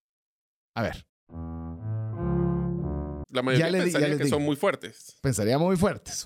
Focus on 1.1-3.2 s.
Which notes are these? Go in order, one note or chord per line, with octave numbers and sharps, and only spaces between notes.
E2
A2
C#2 F3
D2